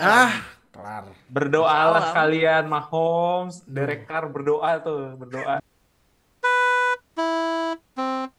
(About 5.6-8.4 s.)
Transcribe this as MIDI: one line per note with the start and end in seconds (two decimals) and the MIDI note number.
6.44 6.93 71
7.18 7.73 64
7.97 8.25 60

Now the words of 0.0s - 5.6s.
Ah, kelar. Berdoalah kalian Mahomes, Derek Carr berdoa tuh, berdoa.